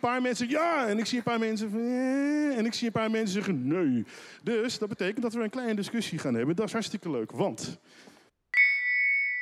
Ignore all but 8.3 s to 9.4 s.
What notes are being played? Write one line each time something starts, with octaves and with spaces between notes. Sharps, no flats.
B6 C#7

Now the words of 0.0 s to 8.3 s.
paar mensen ja en ik zie een paar mensen van eh, en ik zie een paar mensen zeggen nee. Dus dat betekent dat we een kleine discussie gaan hebben. Dat is hartstikke leuk, want